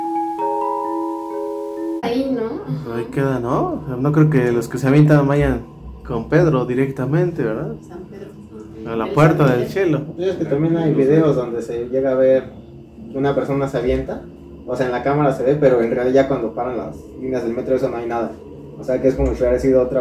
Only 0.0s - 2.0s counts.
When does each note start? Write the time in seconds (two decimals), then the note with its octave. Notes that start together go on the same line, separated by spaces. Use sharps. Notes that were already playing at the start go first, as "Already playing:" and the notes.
Already playing: E4 G#5
0.15 G#5
0.38 G#4 C#5 A#5
0.61 B5
0.85 E4
1.30 G#4 C#5
1.77 E4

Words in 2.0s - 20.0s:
ahí, ¿no? Ahí queda, ¿no? No creo que los que se avientan vayan con Pedro directamente, ¿verdad? San Pedro. A la puerta del cielo. Pues es que también hay videos donde se llega a ver una persona se avienta, o sea, en la cámara se ve, pero en realidad ya cuando paran las líneas del metro eso no hay nada. O sea, que es como si hubiera sido otra